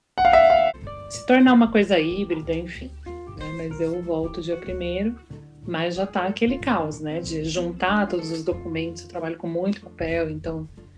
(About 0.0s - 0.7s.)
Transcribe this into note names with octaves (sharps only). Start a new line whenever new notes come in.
F#5
F5
E5
F5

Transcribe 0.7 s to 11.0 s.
se tornar uma coisa híbrida, enfim. né? Mas eu volto dia primeiro, mas já tá aquele caos, né? De juntar todos os documentos, eu trabalho com muito papel, então